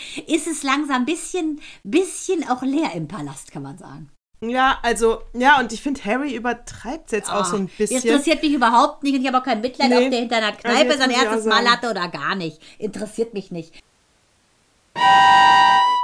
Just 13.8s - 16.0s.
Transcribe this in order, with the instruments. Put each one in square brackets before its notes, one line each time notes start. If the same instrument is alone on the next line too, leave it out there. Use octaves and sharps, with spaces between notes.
[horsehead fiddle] G5 A#5 [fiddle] B5